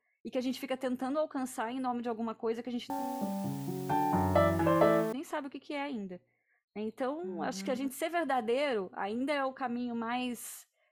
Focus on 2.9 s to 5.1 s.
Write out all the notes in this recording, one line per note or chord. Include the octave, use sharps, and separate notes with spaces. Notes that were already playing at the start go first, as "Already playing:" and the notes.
Already playing: C#4 G5 A5
B3
G3
C#3
F#3
D3 G5 A5
F#2
E3 D5 E5
E3
C5 D5
A3 D5 E5